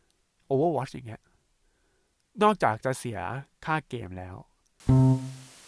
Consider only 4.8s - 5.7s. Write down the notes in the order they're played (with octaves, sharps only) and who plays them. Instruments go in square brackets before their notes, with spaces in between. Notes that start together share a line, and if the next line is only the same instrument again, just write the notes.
[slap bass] C3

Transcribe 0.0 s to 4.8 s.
Overwatch อย่างเงี้ย นอกจากจะเสียค่าเกมแล้ว